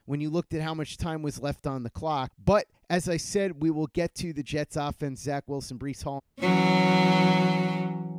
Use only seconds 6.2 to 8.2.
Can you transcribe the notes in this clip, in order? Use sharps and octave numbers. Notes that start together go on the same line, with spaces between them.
E3 F#3 C#4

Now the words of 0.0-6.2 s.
when you looked at how much time was left on the clock. But as I said, we will get to the Jets' offense, Zach Wilson, Breece Hall,